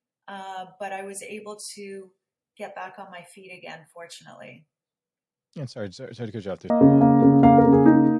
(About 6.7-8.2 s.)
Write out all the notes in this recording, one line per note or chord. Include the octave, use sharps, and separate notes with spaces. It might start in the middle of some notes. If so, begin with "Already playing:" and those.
Already playing: A#3 D#5
C#3
A#3
C#3
A#3 F5
A#4
C#3
G#4
A#3 D#4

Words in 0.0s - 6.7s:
uh, but I was able to get back on my feet again, fortunately. Yeah, sorry, sorry, to cut you off there.